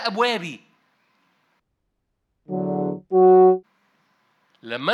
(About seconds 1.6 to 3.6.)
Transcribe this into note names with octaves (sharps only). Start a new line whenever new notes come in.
E2 D3 F#3
F#3 F#4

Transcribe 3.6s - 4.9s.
لما